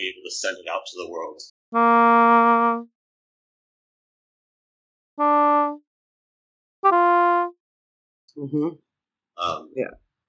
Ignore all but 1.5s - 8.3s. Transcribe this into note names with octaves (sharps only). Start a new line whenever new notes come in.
A#3
D4
G4
F4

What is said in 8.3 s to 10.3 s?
Mm-hmm. Um, yeah,